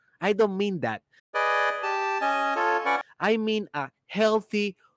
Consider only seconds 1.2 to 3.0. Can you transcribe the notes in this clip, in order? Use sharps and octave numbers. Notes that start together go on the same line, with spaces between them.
G#4 B4 D5 D#5
G4 A5
C#4 D#5 G#5
F4 A4 C#5
C#4 B4 D5 F#5 C#6